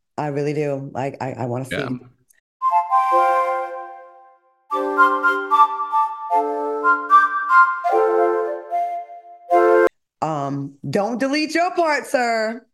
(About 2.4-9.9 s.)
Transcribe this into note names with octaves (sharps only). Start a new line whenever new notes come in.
C6
F5 A5
G5 C6
F4 C5
D4 G4 C5 A5 D6
C6 F6
C6 F6
A5 D6
A5 D6
D4 A4 C5 F5 A5
C6 F6
D6 G6
C6 F6
F5
F4 A4 C5 D5 G5
F5
D5
F5
F4 A4 C5 F5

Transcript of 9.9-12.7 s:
Um, don't delete your part, sir.